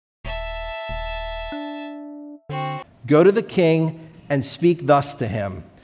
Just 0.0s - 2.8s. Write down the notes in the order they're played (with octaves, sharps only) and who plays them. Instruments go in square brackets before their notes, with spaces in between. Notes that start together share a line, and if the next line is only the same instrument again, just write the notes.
[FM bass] D#1 [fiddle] E5 A5
[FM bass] D#1
D4
[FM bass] D3 [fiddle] C4 F#4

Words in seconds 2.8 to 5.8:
Go to the king and speak thus to him.